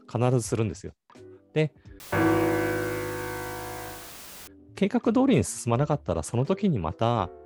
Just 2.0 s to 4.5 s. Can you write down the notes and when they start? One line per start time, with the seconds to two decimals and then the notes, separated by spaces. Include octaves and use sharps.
2.12 G#1 E3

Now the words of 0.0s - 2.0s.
必ずするんですよ。で、